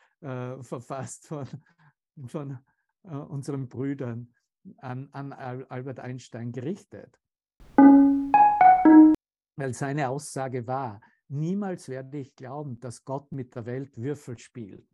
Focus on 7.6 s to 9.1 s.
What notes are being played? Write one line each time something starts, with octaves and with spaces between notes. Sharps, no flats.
C#4
G#5
F#5
D#4